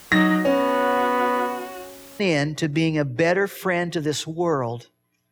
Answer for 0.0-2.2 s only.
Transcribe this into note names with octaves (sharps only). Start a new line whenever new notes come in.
F#3 D#4 A#6
B3 C#4 F#4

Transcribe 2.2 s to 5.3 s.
in to being a better friend to this world